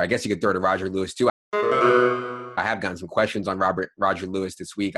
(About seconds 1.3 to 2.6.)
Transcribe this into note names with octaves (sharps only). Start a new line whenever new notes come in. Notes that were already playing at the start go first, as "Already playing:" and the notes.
G#3
A#2
C3
B2